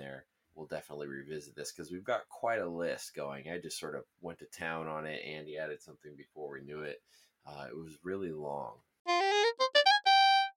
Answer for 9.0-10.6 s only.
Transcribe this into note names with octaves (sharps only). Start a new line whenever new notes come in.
F4
G4
G#4
A#4
C5
D5
G5
G#5
G5